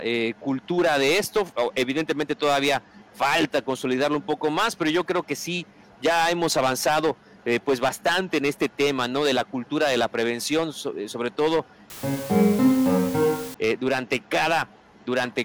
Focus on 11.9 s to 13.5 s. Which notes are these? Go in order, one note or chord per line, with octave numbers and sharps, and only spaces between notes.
C#3
F#2 G#3
C#3 C4
F#2
D#3